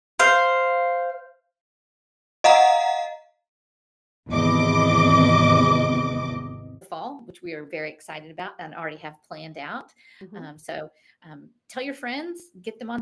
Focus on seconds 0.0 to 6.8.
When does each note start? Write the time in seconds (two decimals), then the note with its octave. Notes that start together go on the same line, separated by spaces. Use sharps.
0.19 C5 F5
2.44 D#5 F5 F#5 A#5
4.29 G#1 E2 C3 D#5 D6